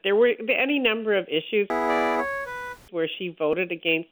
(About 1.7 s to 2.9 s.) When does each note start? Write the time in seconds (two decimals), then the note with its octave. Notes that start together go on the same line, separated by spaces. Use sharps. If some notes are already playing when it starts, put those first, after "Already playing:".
Already playing: B3 E4 G#4
1.89 D5
2.18 C#5
2.46 B4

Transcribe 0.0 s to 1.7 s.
there were any number of issues